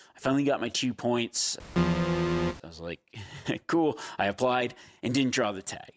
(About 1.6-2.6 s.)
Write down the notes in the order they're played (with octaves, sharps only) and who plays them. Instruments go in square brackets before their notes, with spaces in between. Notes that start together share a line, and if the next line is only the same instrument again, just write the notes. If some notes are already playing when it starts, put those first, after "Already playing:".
[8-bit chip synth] E2 F3